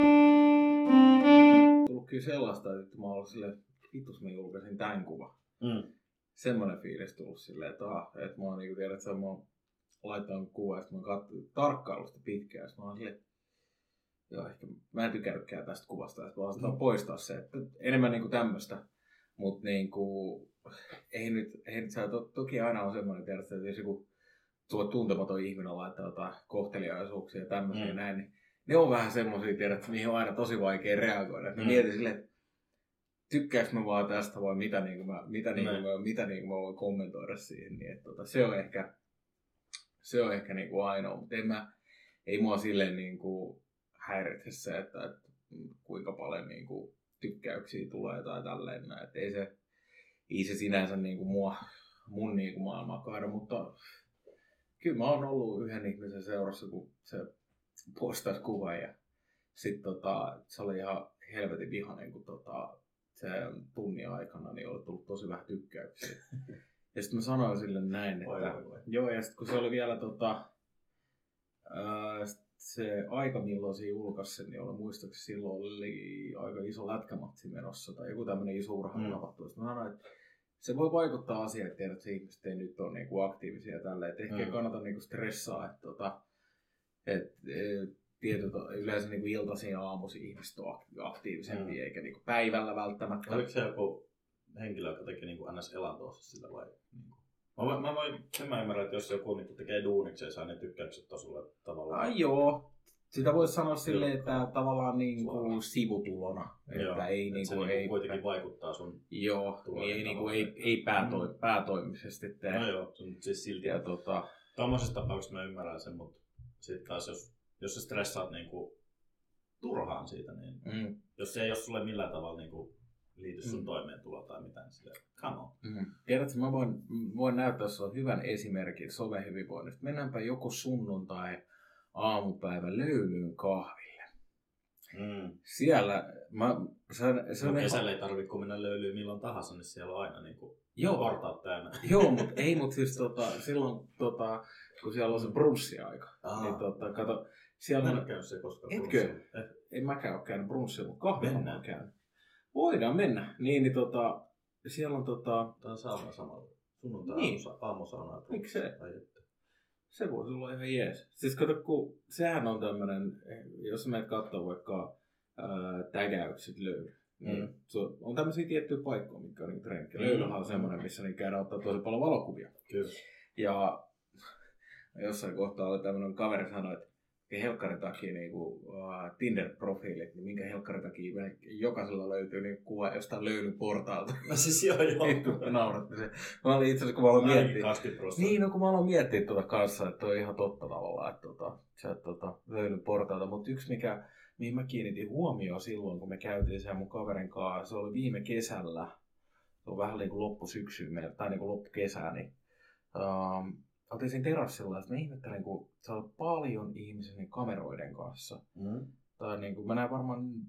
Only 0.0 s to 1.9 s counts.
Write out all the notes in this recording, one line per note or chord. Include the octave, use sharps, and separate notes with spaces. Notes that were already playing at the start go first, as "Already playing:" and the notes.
Already playing: D4
C4
D4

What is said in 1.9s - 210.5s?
tullut kyllä sellaista, että mä oon ollut silleen, vitus mä julkaisin tämän kuvan. Mm. semmoinen fiilis tullut silleen, että, ah, että mä oon niinku tiedät, että mä oon laittanut kuva, ja mä oon katsonut tarkkailusta pitkään, ja sit mä oon silleen, joo, ehkä mä en tykännytkään tästä kuvasta, että mä oon mm. poistaa se, että enemmän niinku tämmöistä, mutta niinku, ei nyt, ei nyt, sä, to, toki aina on semmoinen, tiedät, että jos joku tuo tuntematon ihminen laittaa jotain kohteliaisuuksia ja tämmöisiä Mm. mm. näin, niin ne on vähän semmoisia, tiedät, että mihin on aina tosi vaikea reagoida. Mm. Mm. Mietin silleen, että tykkääks mä vaan tästä vai mitä, niin mä, mitä, niin mä, mitä niin mä voin kommentoida siihen. Niin, että, tota, se on ehkä, se on ehkä niin kuin ainoa, mutta en mä, ei mua silleen niin kuin häiritse se, että, että kuinka paljon niin kuin tykkäyksiä tulee tai tälleen. Että ei se, ei se sinänsä niin kuin mua, mun niin kuin maailmaa kaada, mutta kyllä mä oon ollut yhden ihmisen seurassa, kun se postasi kuvan ja sitten tota, se oli ihan helvetin vihainen, kun tota, se tunnin aikana niin oli tullut tosi vähän tykkäyksiä. Ja sitten mä sanoin sille näin, että voi, voi. joo, ja sitten kun se oli vielä tota, ää, se aika, milloin se julkaisi sen, niin oli muistaakseni silloin oli aika iso lätkämatsi menossa tai joku tämmöinen iso urheilutapahtuu. Mm. Mä sanoin, että se voi vaikuttaa asiaan, että tiedät, että se ihmiset ei nyt ole niinku aktiivisia tälleen. Että ehkä Mm. ei kannata niinku stressaa, että tota, et, et, tietyt, yleensä niinku iltaisin ja aamuisin ihmiset on ak- aktiivisempia, Mm. eikä niinku päivällä välttämättä. Oliko se joku henkilö, joka teki niin ns. elantoa sillä vai? Niin kuin? Mä mä voin, sen mä ymmärrän, että jos joku niin tekee duuniksi ja saa ne tykkäykset on sulle tavallaan. Ai joo. Sitä voisi sanoa silleen, että tavallaan niin kuin sivutulona. Joo, Että ei, että niin se kuin, niinku ei, kuitenkin vaikuttaa sun... joo, tuloihin niin ei, niin kuin, ei, ei päätoi, päätoimisesti tee. No joo, se on siis silti. Ja tota, Tuommoisessa tapauksessa mä ymmärrän sen, mutta sitten taas jos, jos sä stressaat niinku turhaan siitä, niin mm, jos se ei ole sulle millään tavalla niinku liity sun Mm. toimeentuloa tai mitään, niin silleen, come on. mm. Tiedätkö, mä voin, voin näyttää sinulle hyvän esimerkin somehyvinvoinnista. Mennäänpä joku sunnuntai aamupäivä löylyyn kahville. Mm. Siellä, mä, se, on- se on No, ihan- kesällä ei tarvitse kun mennä löylyyn milloin tahansa, niin siellä on aina niinku Joo. portaat täynnä. Joo, mutta ei, mutta siis tota, silloin, tota, kun siellä on se brunssiaika, Aa. niin tota, kato, Mä siellä en on, ole käynyt se koskaan. Etkö? Eh, ei mäkään ole käynyt brunssilla, mutta kahvilla mä käynyt. Voidaan mennä. Niin, niin tota, siellä on tota, Tää on sauna samalla. Sunnuntai Niin. niin. aamusauna. Miksei? Ai että. Se voisi olla ihan jees. Siis kato, kun sehän on tämmönen, jos menet katsoo vaikka ää, tägäykset löydy, niin Mm. se on, on tämmöisiä tiettyjä paikkoja, mitkä on niin trenkki. Mm. Löylyhän on semmoinen, missä niin käydään ottaa tosi paljon valokuvia. Kyllä. Ja Jossain kohtaa oli tämmöinen kaveri sanoi, että helkkarin takia niin kuin, uh, Tinder-profiilit, niin minkä helkkarin takia jokaisella löytyy niin kuva jostain löylyn portaalta. No siis joo joo. Vittu, nauratti se. Mä olin itse asiassa, kun mä aloin miettiä. 20 prosenttia. Niin, no kun mä aloin miettiä tuota kanssa, että on ihan totta tavallaan, että tota, se tota, löylyn portaalta. Mutta yksi, mikä, mihin mä kiinnitin huomioon silloin, kun me käytiin sen mun kaverin kanssa, se oli viime kesällä. Se on vähän niin kuin loppusyksyyn, tai niin kuin loppukesää, niin um, oltiin siinä terassilla, että mä ihmettelen, kun se on paljon ihmisiä niin kameroiden kanssa. Mm. Tai niin kuin, mä näen varmaan